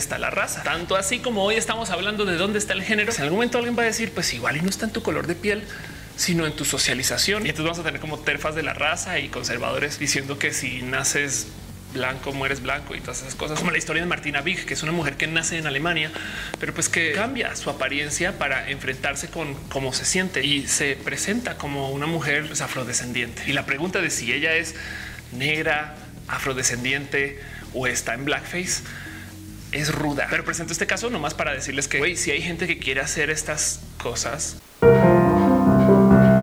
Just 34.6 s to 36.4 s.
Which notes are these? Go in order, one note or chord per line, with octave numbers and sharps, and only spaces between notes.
C2 A#4
F3
G2
C4
C2
G3
C2